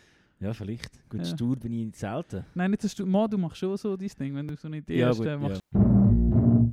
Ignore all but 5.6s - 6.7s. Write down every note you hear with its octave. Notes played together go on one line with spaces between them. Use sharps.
A#1 A#2 G3 A3
G3
A#1 A#2
C2 A#2 A3
C4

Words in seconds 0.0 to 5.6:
Ja, vielleicht. Gut, Ja. stur bin ich selten. Nein, nicht so stur. Mal, du machst schon so dein Ding. Wenn du so eine Idee Ja, hast, gut, dann machst ja.